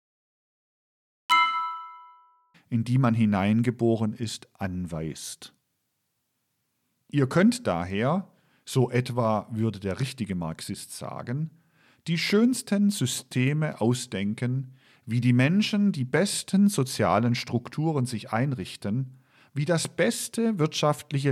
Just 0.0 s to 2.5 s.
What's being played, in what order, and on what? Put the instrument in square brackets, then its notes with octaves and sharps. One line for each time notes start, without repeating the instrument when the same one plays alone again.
[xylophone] B5 E6 C7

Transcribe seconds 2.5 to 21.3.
in die man hineingeboren ist, anweist. Ihr könnt daher, so etwa würde der richtige Marxist sagen, die schönsten Systeme ausdenken, wie die Menschen die besten sozialen Strukturen sich einrichten, wie das beste wirtschaftliche